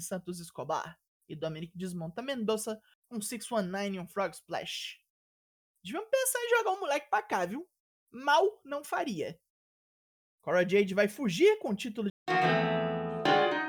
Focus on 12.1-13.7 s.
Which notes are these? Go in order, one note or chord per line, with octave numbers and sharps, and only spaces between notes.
F3 A#3 F#4
E2 F3 A3 B3 C4
G#3 F4 F#4 G#4 D5 G5
D#4